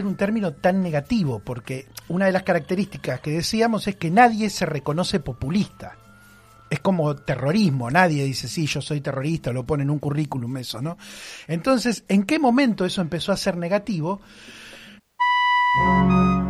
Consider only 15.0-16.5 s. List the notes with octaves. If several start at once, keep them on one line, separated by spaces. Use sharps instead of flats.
B5
C#2 C#3 F#3
D#6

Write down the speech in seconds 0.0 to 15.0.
un término tan negativo? Porque una de las características que decíamos es que nadie se reconoce populista es como terrorismo, nadie dice, sí, yo soy terrorista, lo pone en un currículum eso, ¿no? Entonces, ¿en qué momento eso empezó a ser negativo?